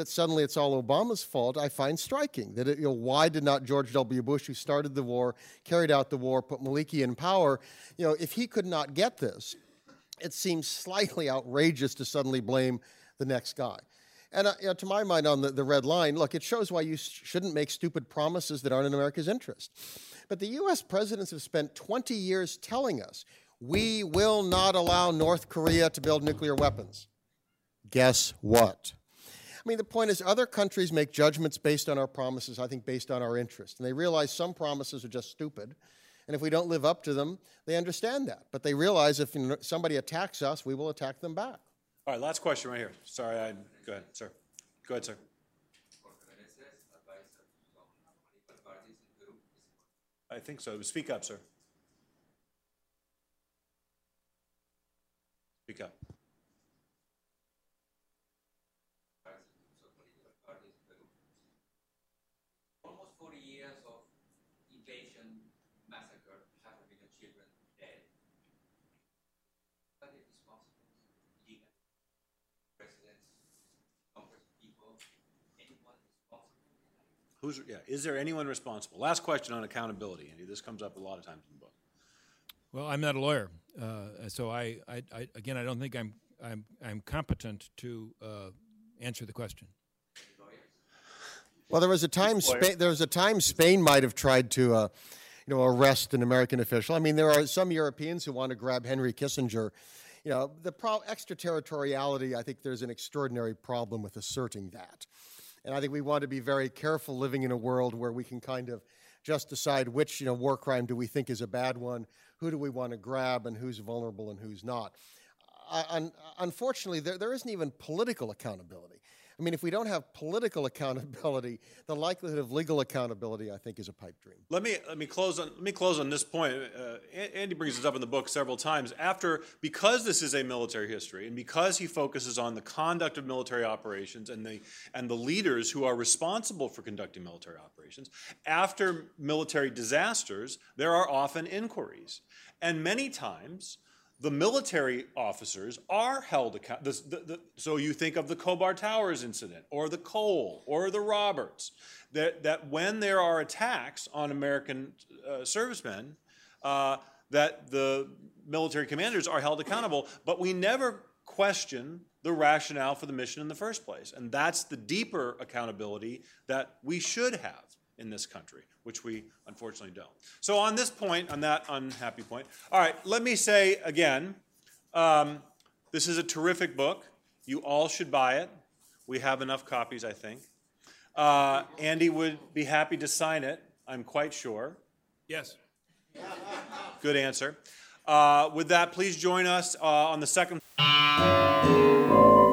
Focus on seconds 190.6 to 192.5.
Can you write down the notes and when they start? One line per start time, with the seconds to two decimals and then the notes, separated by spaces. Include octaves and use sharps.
190.79 D3
191.17 G2 C#4 F4 C#5 E5
191.62 B3 C4 D4 F4 G#4 A#4
192.08 A1 D5 B5 C6